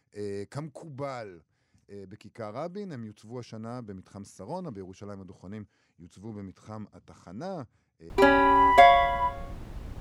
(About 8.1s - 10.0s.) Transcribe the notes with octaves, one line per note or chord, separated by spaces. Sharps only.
C#4 G4 B5
C#5 F5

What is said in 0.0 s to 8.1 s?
כמקובל בכיכר רבין, הם יוצבו השנה במתחם שרונה, בירושלים הדוכנים יוצבו במתחם התחנה.